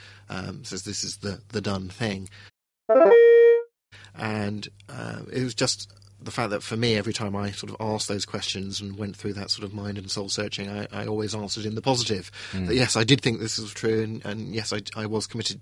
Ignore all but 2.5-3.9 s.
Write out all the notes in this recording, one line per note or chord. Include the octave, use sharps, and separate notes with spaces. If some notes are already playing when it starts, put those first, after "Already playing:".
A3
C4
E4
G3
A#4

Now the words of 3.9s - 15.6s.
And uh, it was just the fact that for me, every time I sort of asked those questions and went through that sort of mind and soul searching, I, I always answered in the positive. Mm. That yes, I did think this was true, and, and yes, I, I, was committed